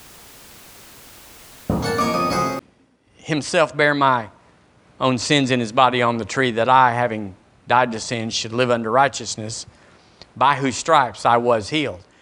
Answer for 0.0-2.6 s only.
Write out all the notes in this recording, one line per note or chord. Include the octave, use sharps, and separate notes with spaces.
E2 A2 C#3
A#3 F#5 A5
E3 A#3 C4 C#5 D#5 D6
G1 F2 D#6
C3 F3 A3 C#4 F#4 C5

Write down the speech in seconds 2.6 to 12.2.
Himself bear my own sins in His body on the tree, that I, having died to sin, should live under righteousness, by whose stripes I was healed.